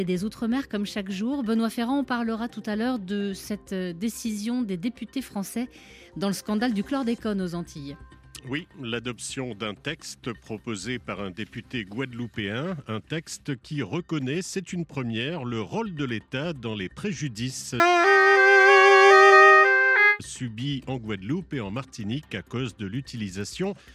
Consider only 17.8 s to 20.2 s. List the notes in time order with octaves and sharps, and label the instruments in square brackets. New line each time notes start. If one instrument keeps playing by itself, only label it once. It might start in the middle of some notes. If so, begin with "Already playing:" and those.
Already playing: [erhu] F4
[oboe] D#4 [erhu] G4
[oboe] C5
C#5
C#5
D#5
D#5
C5
G#4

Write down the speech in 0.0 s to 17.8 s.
des Outre-mer, comme chaque jour. Benoît Ferrand, on parlera tout à l'heure de cette décision des députés français dans le scandale du chlordécone aux Antilles. Oui, l'adoption d'un texte proposé par un député guadeloupéen, un texte qui reconnaît, c'est une première, le rôle de l'État dans les préjudices